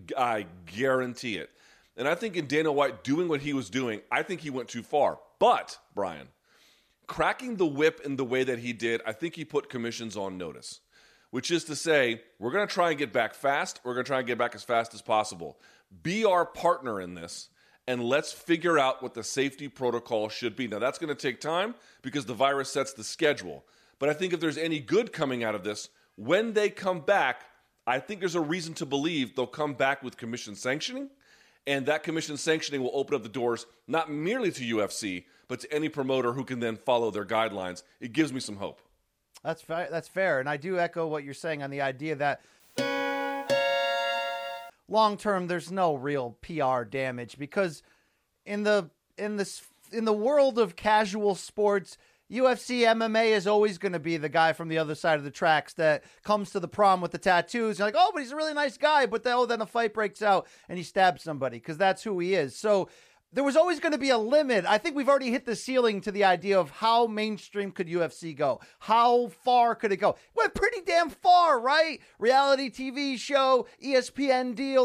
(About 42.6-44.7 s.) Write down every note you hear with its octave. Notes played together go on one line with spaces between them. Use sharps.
C#4 B4
C#5 F5 A#5